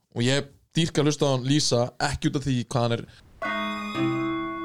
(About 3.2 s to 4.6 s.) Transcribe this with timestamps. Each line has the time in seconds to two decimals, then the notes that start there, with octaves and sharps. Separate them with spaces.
3.42 G#3 D#4 E5 C#6 D#6 F#6 C7
3.95 C3 E4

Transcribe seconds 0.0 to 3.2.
Og ég dýrka að hlusta á hann lýsa Ekki út af því hvað hann er